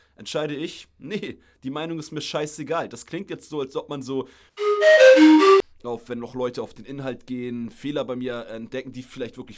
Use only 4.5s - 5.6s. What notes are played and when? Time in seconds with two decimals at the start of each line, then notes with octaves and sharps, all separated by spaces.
4.59 G#4
4.81 D#5
4.99 C5
5.16 D#4
5.39 G4